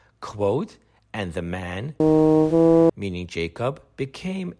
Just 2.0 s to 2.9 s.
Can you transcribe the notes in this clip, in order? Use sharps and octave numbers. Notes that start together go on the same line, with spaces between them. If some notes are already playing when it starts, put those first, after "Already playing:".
Already playing: D#3
E3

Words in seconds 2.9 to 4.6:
meaning Jacob, became